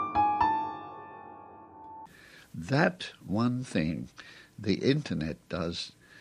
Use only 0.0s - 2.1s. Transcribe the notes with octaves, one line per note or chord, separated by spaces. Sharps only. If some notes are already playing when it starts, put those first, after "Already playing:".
Already playing: D6
G#5
A5